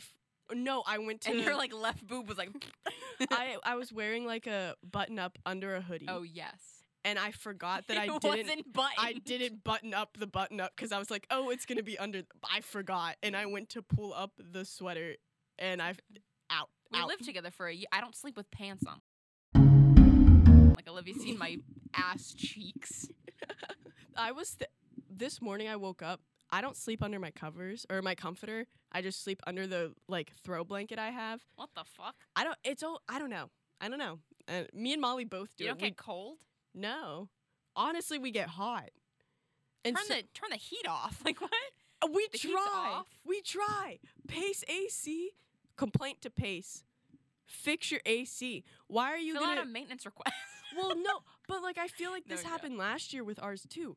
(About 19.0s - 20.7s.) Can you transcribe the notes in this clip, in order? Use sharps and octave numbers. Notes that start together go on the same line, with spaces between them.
C#3 D#4
C4 D4
E2
D#2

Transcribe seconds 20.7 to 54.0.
Like Olivia's seen my ass cheeks. I was th- this morning. I woke up. I don't sleep under my covers or my comforter. I just sleep under the like throw blanket I have. What the fuck? I don't. It's all. I don't know. I don't know. Uh, me and Molly both do You don't We- get cold? no. Honestly, we get hot. And Turn so- the turn the heat off. Like what? Uh, We The try. off. We try. Pace AC. Complaint to Pace. Fix your AC. Why are you Fill gonna? out a maintenance request. well, no, but like I feel like No, this yeah. happened last year with ours too.